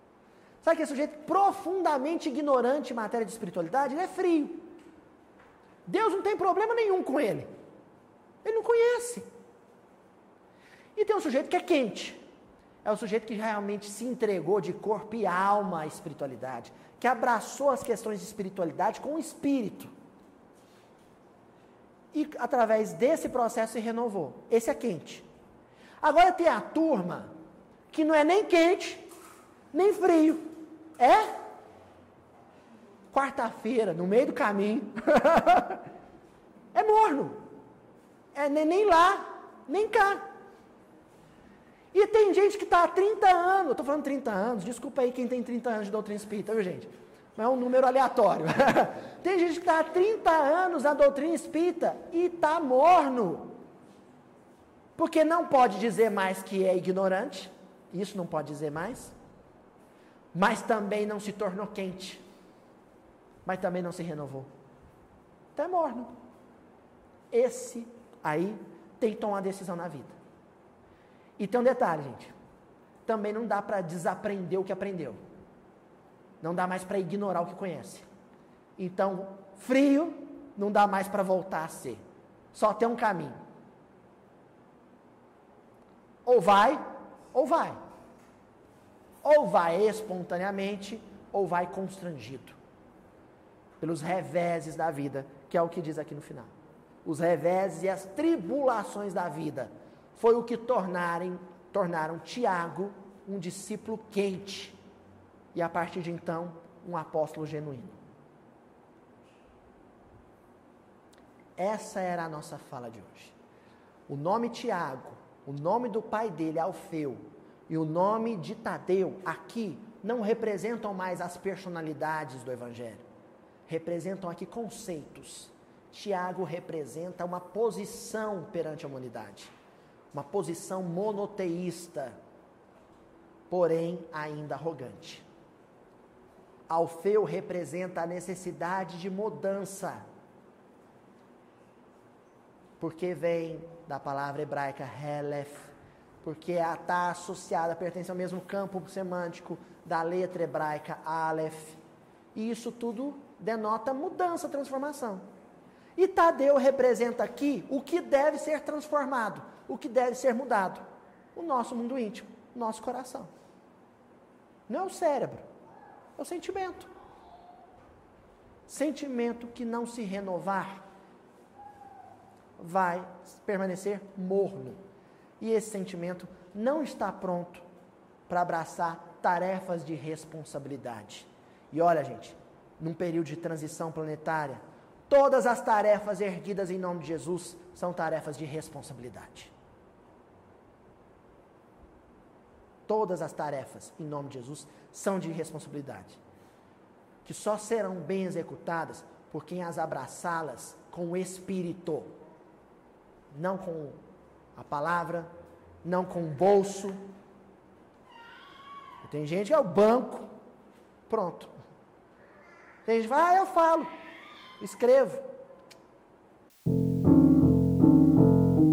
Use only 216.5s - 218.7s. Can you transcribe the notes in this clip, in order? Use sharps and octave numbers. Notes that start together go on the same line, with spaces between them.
F1
F2 D#3 C#4
F1
F2 D#3 C#4
F1
D#3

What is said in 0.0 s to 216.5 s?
Sabe aquele sujeito profundamente ignorante em matéria de espiritualidade? Ele é frio. Deus não tem problema nenhum com ele. Ele não conhece. E tem um sujeito que é quente. É o sujeito que realmente se entregou de corpo e alma à espiritualidade que abraçou as questões de espiritualidade com o espírito. E através desse processo se renovou. Esse é quente. Agora tem a turma que não é nem quente, nem frio. É quarta-feira, no meio do caminho. é morno. É nem lá, nem cá. E tem gente que está há 30 anos, estou falando 30 anos, desculpa aí quem tem 30 anos de doutrina espírita, viu gente? Não é um número aleatório. tem gente que está há 30 anos na doutrina espírita e está morno. Porque não pode dizer mais que é ignorante, isso não pode dizer mais, mas também não se tornou quente, mas também não se renovou. até morno. Esse aí tem que tomar decisão na vida. E tem um detalhe, gente. Também não dá para desaprender o que aprendeu. Não dá mais para ignorar o que conhece. Então, frio não dá mais para voltar a ser. Só tem um caminho. Ou vai, ou vai. Ou vai espontaneamente, ou vai constrangido. Pelos reveses da vida, que é o que diz aqui no final. Os reveses e as tribulações da vida foi o que tornarem, tornaram Tiago um discípulo quente. E a partir de então, um apóstolo genuíno. Essa era a nossa fala de hoje. O nome Tiago, o nome do pai dele, Alfeu, e o nome de Tadeu, aqui, não representam mais as personalidades do Evangelho. Representam aqui conceitos. Tiago representa uma posição perante a humanidade. Uma posição monoteísta, porém ainda arrogante. Alfeu representa a necessidade de mudança porque vem da palavra hebraica helef, porque está associada, pertence ao mesmo campo semântico da letra hebraica aleph. E isso tudo denota mudança, transformação. E Tadeu representa aqui o que deve ser transformado, o que deve ser mudado. O nosso mundo íntimo, nosso coração. Não é o cérebro, é o sentimento. Sentimento que não se renovar vai permanecer morno. E esse sentimento não está pronto para abraçar tarefas de responsabilidade. E olha, gente, num período de transição planetária, todas as tarefas erguidas em nome de Jesus são tarefas de responsabilidade. Todas as tarefas em nome de Jesus são de responsabilidade, que só serão bem executadas por quem as abraçá-las com o espírito não com a palavra, não com o bolso. Tem gente que é o banco, pronto. Tem gente que fala, ah, eu falo, escrevo.